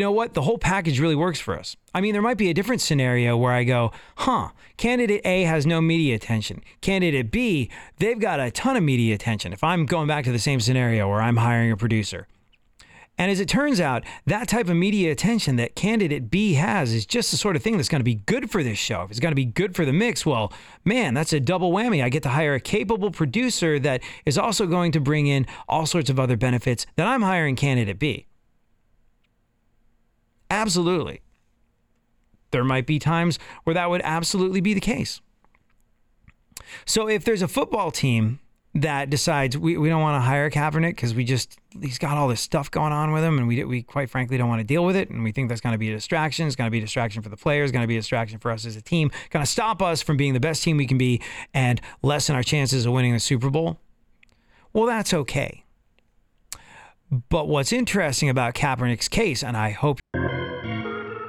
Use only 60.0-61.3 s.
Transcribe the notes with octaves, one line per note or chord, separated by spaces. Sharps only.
F2 C3 D#4 F4 C5 C#5
B4 C6
A2 F5 A#5 C#6
G#4 A#4
A4